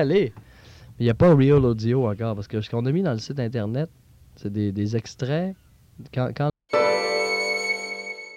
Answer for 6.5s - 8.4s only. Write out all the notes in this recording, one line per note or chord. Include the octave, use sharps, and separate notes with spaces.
G3 F4 A4 B4 D5 C#7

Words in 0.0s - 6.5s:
aller. Il n'y a pas Real Audio encore. Parce que ce qu'on a mis dans le site Internet, c'est des, des extraits. Quand, quand